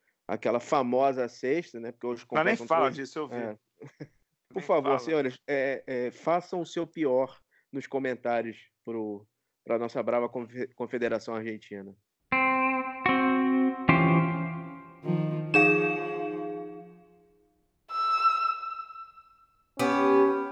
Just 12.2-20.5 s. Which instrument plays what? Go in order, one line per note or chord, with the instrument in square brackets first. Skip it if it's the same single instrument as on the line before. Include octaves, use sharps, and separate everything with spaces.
[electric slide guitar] C4
C4 F#4
E3 C#4 F4 G4 C5
[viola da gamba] D#3 F3
[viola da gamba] F3 [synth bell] D#4 G#4 F5 [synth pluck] E7
[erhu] E6
[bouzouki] B3 G4 [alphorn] C#4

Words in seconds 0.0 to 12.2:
aquela famosa sexta, né? Porque hoje Mas nem fala disso, eu vi. É. Por favor, fala. senhores, é, é, façam o seu pior nos comentários para a nossa brava Confederação Argentina.